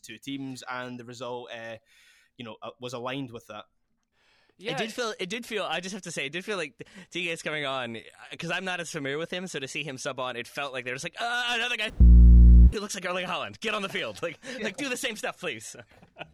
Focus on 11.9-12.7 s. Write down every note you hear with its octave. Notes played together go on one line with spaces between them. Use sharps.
A#1